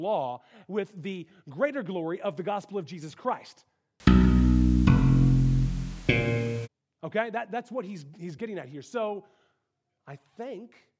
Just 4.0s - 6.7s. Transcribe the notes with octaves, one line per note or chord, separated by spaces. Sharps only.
B1
F1
A#2